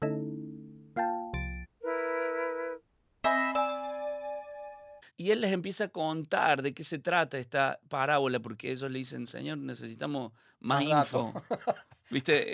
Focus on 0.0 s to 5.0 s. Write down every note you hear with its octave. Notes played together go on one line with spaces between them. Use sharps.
D3 A3 C#4 D#4 E4 A4
A#3 F4 F5 G5 A5
C2 F3 A6 D7
E4 A#4 B4
C4 D#5 E5 G#5 B5
D5 G#5 E6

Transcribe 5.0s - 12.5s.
y él les empieza a contar de qué se trata esta parábola, porque ellos le dicen, Señor, necesitamos más, info. ¿Viste?